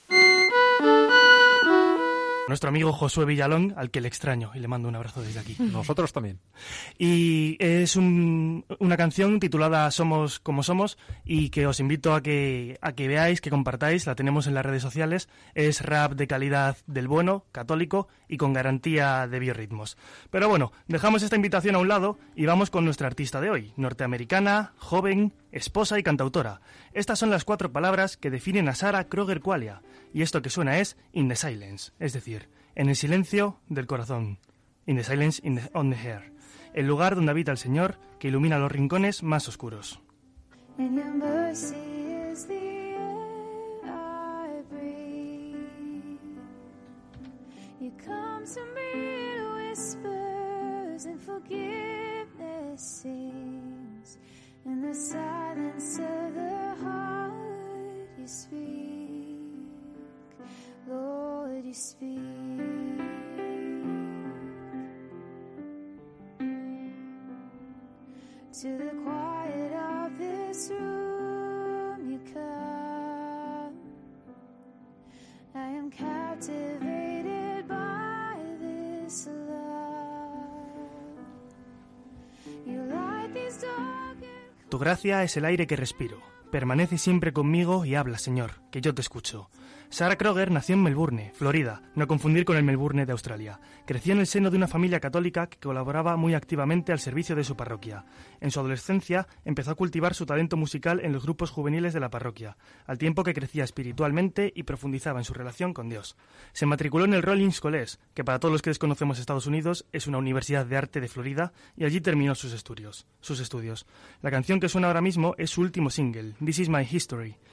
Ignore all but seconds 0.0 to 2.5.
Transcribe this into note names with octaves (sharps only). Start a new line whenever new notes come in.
F#4 C7
B4
D4 A4
B4 F#6
E4 F#4
B4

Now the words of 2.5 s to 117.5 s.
nuestro amigo Josué Villalón, al que le extraño y le mando un abrazo desde aquí. Nosotros también. Y es una canción titulada Somos como somos y que os invito a que, a que veáis, que compartáis, la tenemos en las redes sociales. Es rap de calidad del bueno, católico y con garantía de biorritmos. Pero bueno, dejamos esta invitación a un lado y vamos con nuestra artista de hoy, norteamericana, joven, esposa y cantautora. Estas son las cuatro palabras que definen a Sarah Kroger Qualia, y esto que suena es In the Silence, es decir, en el silencio del corazón. In the Silence in on the Hair, el lugar donde habita el Señor que ilumina los rincones más oscuros. Sings. In the silence of the heart, you speak. Lord, you speak. To the quiet of this room, you come. I am captivated Tu gracia es el aire que respiro. Permanece siempre conmigo y habla, Señor, que yo te escucho. Sarah Kroger nació en Melbourne, Florida, no confundir con el Melbourne de Australia. Creció en el seno de una familia católica que colaboraba muy activamente al servicio de su parroquia. En su adolescencia empezó a cultivar su talento musical en los grupos juveniles de la parroquia, al tiempo que crecía espiritualmente y profundizaba en su relación con Dios. Se matriculó en el Rollins College, que para todos los que desconocemos Estados Unidos es una universidad de arte de Florida, y allí terminó sus estudios. Sus estudios. La canción que suena ahora mismo es su último single, This is My History,